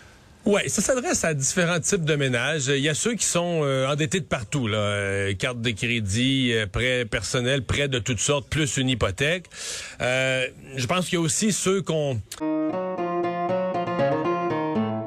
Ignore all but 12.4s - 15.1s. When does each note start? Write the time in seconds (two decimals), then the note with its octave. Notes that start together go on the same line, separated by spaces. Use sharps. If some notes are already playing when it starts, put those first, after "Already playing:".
Already playing: D#3 D#4
12.69 F4
12.73 F#3 F#4
12.98 F3 F4
13.23 F3 F4
13.49 F#3 F#4
13.74 F3 F4
13.87 F3 F4
13.99 C#3 C#4
14.11 D#3 D#4
14.24 F3 F4
14.50 D#3 D#4
14.75 A2 A3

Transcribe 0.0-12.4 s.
Oui, ça s'adresse à différents types de ménages. Il y a ceux qui sont euh, endettés de partout, là, euh, carte de crédit, prêts personnels, prêts de toutes sortes, plus une hypothèque. je pense qu'il y a aussi ceux qu'on